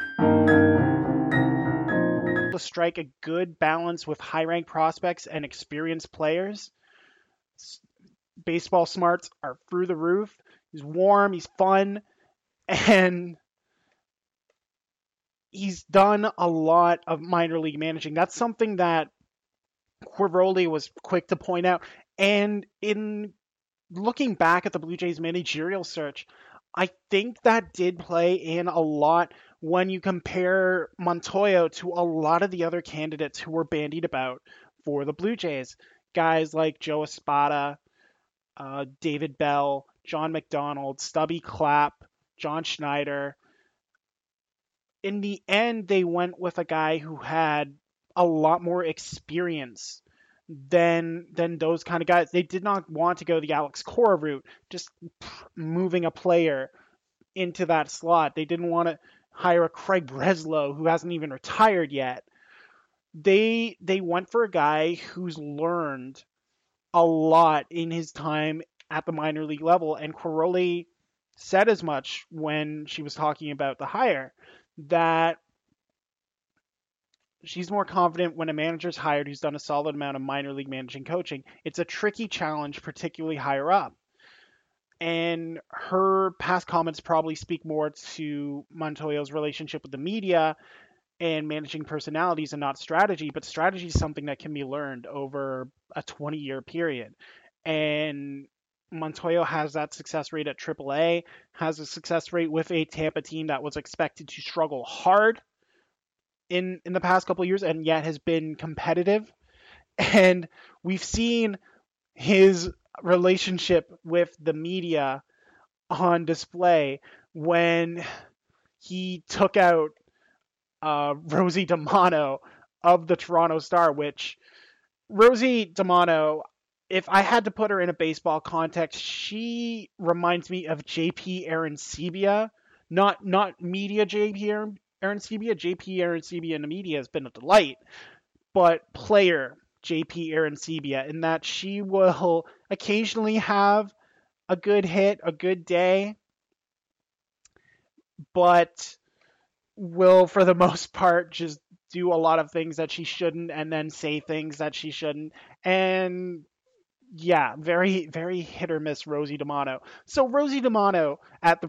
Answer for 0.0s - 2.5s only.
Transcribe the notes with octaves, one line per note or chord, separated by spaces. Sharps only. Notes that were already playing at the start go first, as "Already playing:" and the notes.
Already playing: G6
G2 D#3 A#3 D#4
G2 D#3 A#3 D#4 G#6
C2 C3 D#3
C2 C3 D#3
C2 C3 D#3 A#6
C2 C3 D#3
A#2 F3 C4 D#4 G#6
A#2 F3 C4 D#4
A#6
G#6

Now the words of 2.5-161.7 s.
to strike a good balance with high ranked prospects and experienced players. Baseball smarts are through the roof. He's warm, he's fun, and he's done a lot of minor league managing. That's something that Quiroli was quick to point out. And in looking back at the Blue Jays managerial search, I think that did play in a lot when you compare Montoyo to a lot of the other candidates who were bandied about for the Blue Jays. Guys like Joe Espada, uh, David Bell, John McDonald, Stubby Clapp, John Schneider, in the end, they went with a guy who had a lot more experience than than those kind of guys. They did not want to go the Alex Cora route, just moving a player into that slot. They didn't want to hire a Craig Breslow who hasn't even retired yet. They they went for a guy who's learned a lot in his time at the minor league level, and Quiroli said as much when she was talking about the hire that she's more confident when a manager's hired who's done a solid amount of minor league managing coaching. It's a tricky challenge, particularly higher up. And her past comments probably speak more to Montoyo's relationship with the media and managing personalities and not strategy, but strategy is something that can be learned over a 20 year period. And Montoyo has that success rate at AAA, has a success rate with a Tampa team that was expected to struggle hard in in the past couple years and yet has been competitive. And we've seen his relationship with the media on display when he took out uh, Rosie DiManno of the Toronto Star, which Rosie DiManno, if I had to put her in a baseball context, she reminds me of JP Arencibia, not not media JP Arencibia. JP Arencibia in the media has been a delight, but player JP Arencibia in that she will occasionally have a good hit, a good day, but will for the most part just do a lot of things that she shouldn't and then say things that she shouldn't and yeah, very very hit or miss Rosie DiManno. So Rosie DiManno at the